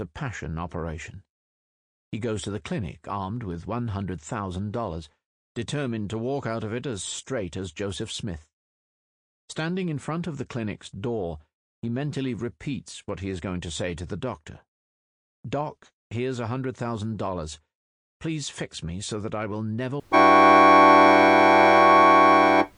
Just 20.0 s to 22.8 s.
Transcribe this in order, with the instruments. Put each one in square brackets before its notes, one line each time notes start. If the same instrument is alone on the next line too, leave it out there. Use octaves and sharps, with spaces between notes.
[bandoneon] G2 D4 E4 F#4 G5 C#6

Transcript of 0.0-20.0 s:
a passion operation. He goes to the clinic armed with $100,000, determined to walk out of it as straight as Joseph Smith. Standing in front of the clinic's door, he mentally repeats what he is going to say to the doctor. Doc, here's a hundred thousand dollars. Please fix me so that I will never